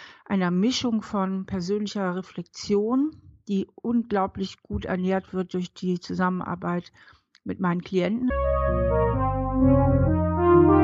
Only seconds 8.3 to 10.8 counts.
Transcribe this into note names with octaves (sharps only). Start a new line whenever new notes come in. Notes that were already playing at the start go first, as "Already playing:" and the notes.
Already playing: C2 C#5
D#5
A#2 F3 D#5
A#4
G1 C4
F2 C3 C#4
F2 D#4
F4
D#3
G4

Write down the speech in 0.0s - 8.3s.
einer Mischung von persönlicher Reflexion, die unglaublich gut ernährt wird durch die Zusammenarbeit mit meinen Klienten.